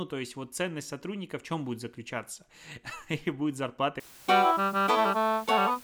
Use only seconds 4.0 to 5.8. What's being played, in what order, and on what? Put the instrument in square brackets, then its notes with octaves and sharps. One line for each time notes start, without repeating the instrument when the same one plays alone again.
[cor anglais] G3 [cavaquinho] F#4 B4 D5 G5
[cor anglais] E4
G3
G3
[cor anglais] B3 [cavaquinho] E4 A4 C#5 E5
[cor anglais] A3
G3
A3
[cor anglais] A3 [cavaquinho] A4 C#5 F#5 A5
[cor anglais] G3
B3